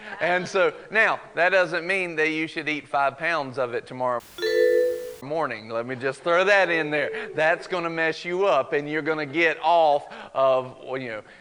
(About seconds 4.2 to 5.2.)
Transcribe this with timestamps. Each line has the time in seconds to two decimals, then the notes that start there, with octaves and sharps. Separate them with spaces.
4.38 F4
4.42 A4
4.46 B4